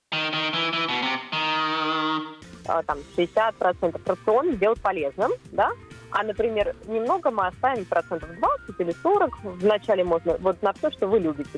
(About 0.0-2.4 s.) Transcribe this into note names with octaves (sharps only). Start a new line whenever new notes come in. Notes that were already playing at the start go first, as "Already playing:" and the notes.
D#3
D#3
E3
E3
B2
C3
D#3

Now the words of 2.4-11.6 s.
а, там 60% рацион сделать полезным, да, а, например, немного мы оставим процентов 20 или 40, вначале можно, вот на все, что вы любите,